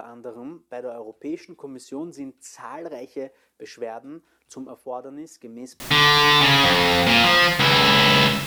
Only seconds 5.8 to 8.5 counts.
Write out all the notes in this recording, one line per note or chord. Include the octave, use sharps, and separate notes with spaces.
D3
C#3
F2
A#2
F3
C#2 E4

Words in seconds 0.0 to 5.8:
anderem, bei der Europäischen Kommission sind zahlreiche Beschwerden zum Erfordernis gemäß